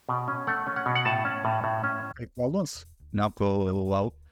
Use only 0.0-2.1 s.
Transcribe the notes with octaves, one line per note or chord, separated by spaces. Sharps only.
B2
C#4
A3 F#5
C#4
F#5
B2
F#5
A2 A5
C#4
A2
A2
C#4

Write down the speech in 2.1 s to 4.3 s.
o Alonso. Não, porque o, o,